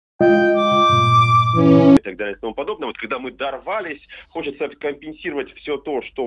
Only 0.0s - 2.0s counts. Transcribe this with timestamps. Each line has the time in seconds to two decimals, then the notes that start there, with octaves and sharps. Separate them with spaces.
0.21 G#3 F4 D#5 G5
0.56 D6
0.89 G2 A#2
1.55 E3 C#4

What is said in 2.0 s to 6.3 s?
и так далее и тому подобное. Вот когда мы дорвались, хочется компенсировать все то, что